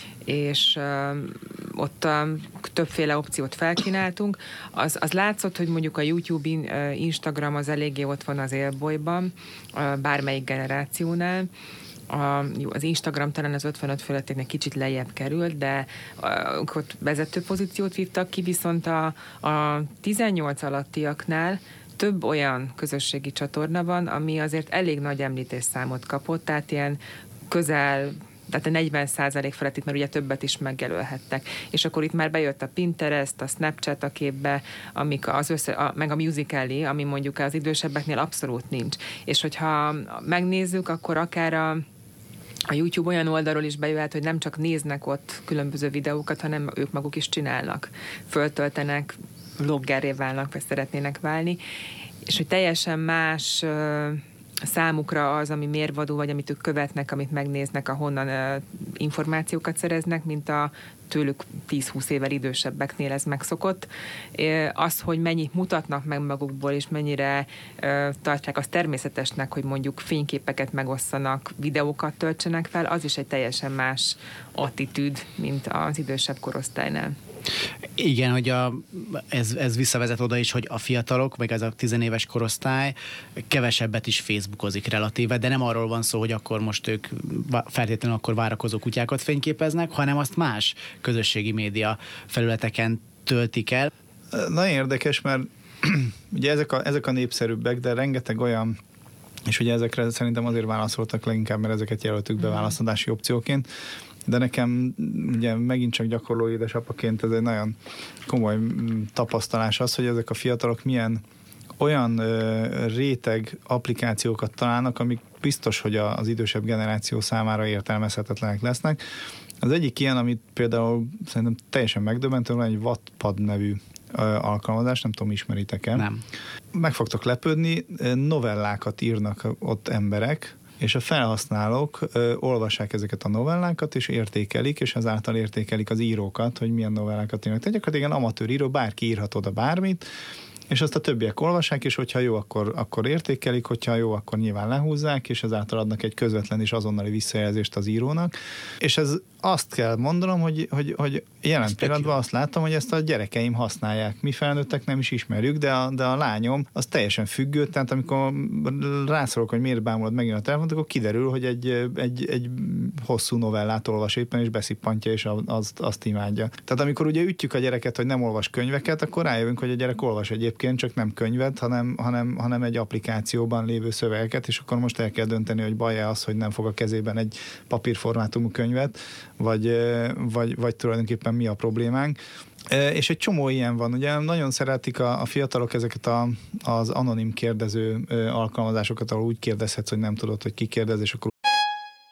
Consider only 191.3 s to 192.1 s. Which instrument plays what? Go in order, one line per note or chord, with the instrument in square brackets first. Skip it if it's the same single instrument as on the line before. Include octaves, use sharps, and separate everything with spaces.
[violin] G#5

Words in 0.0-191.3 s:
és uh, ott uh, többféle opciót felkínáltunk. Az, az látszott, hogy mondjuk a YouTube, in, uh, Instagram az eléggé ott van az élbolyban, uh, bármelyik generációnál, a, az Instagram talán az 55 fölöttének kicsit lejjebb került, de uh, ott vezető pozíciót vívtak ki, viszont a, a 18 alattiaknál több olyan közösségi csatorna van, ami azért elég nagy említésszámot kapott, tehát ilyen közel tehát a 40 százalék felett itt már ugye többet is megjelölhettek. És akkor itt már bejött a Pinterest, a Snapchat a képbe, amik az össze, a, meg a Musical.ly, ami mondjuk az idősebbeknél abszolút nincs. És hogyha megnézzük, akkor akár a a YouTube olyan oldalról is bejöhet, hogy nem csak néznek ott különböző videókat, hanem ők maguk is csinálnak, föltöltenek, vloggeré válnak, vagy szeretnének válni, és hogy teljesen más számukra az, ami mérvadó, vagy amit ők követnek, amit megnéznek, ahonnan információkat szereznek, mint a tőlük 10-20 évvel idősebbeknél ez megszokott. Az, hogy mennyit mutatnak meg magukból, és mennyire tartják azt természetesnek, hogy mondjuk fényképeket megosszanak, videókat töltsenek fel, az is egy teljesen más attitűd, mint az idősebb korosztálynál. Igen, hogy a, ez, ez visszavezet oda is, hogy a fiatalok, vagy ez a tizenéves korosztály kevesebbet is Facebookozik relatíve, de nem arról van szó, hogy akkor most ők feltétlenül akkor várakozó kutyákat fényképeznek, hanem azt más közösségi média felületeken töltik el. Nagyon érdekes, mert ugye ezek a, ezek a népszerűbbek, de rengeteg olyan és ugye ezekre szerintem azért válaszoltak leginkább, mert ezeket jelöltük be mhm. válaszadási opcióként de nekem ugye megint csak gyakorló édesapaként ez egy nagyon komoly mm, tapasztalás az, hogy ezek a fiatalok milyen olyan ö, réteg applikációkat találnak, amik biztos, hogy a, az idősebb generáció számára értelmezhetetlenek lesznek. Az egyik ilyen, amit például szerintem teljesen megdöbbentő, van egy Wattpad nevű ö, alkalmazás, nem tudom, ismeritek-e? Nem. Meg fogtok lepődni, novellákat írnak ott emberek, és a felhasználók ö, olvassák ezeket a novellákat, és értékelik, és ezáltal értékelik az írókat, hogy milyen novellákat írnak. Tehát gyakorlatilag amatőr író, bárki írhat oda bármit, és azt a többiek olvassák, és hogyha jó, akkor, akkor értékelik, hogyha jó, akkor nyilván lehúzzák, és ezáltal adnak egy közvetlen és azonnali visszajelzést az írónak. És ez azt kell mondanom, hogy, hogy, hogy jelen pillanatban azt látom, hogy ezt a gyerekeim használják. Mi felnőttek nem is ismerjük, de a, de a lányom az teljesen függő, tehát amikor rászorok, hogy miért bámulod megint a telefont, akkor kiderül, hogy egy, egy, egy hosszú novellát olvas éppen, és beszippantja, és azt, azt imádja. Tehát amikor ugye ütjük a gyereket, hogy nem olvas könyveket, akkor rájövünk, hogy a gyerek olvas egyébként, csak nem könyvet, hanem, hanem, hanem egy applikációban lévő szövegeket, és akkor most el kell dönteni, hogy baj az, hogy nem fog a kezében egy papírformátumú könyvet, vagy, vagy, vagy tulajdonképpen mi a problémánk. És egy csomó ilyen van, ugye nagyon szeretik a, a fiatalok ezeket a, az anonim kérdező alkalmazásokat, ahol úgy kérdezhetsz, hogy nem tudod, hogy ki kérdez, és akkor